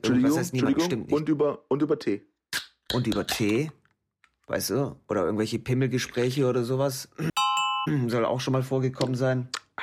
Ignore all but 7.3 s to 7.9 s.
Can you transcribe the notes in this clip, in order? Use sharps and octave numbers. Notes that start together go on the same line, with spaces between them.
G#5 C6 E6 E7 F#7
E7 F#7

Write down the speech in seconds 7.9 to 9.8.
Soll auch schon mal vorgekommen sein.